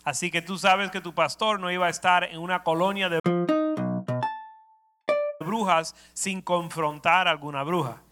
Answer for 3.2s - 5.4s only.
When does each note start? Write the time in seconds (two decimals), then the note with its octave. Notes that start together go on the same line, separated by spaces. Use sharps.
3.26 F3
3.49 D#4
3.77 B1
4.08 B2
4.23 A5
5.09 D5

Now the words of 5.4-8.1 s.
brujas sin confrontar alguna bruja.